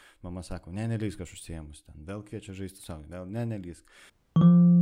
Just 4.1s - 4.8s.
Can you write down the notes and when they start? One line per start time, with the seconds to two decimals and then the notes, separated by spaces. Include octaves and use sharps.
4.36 E3
4.41 F3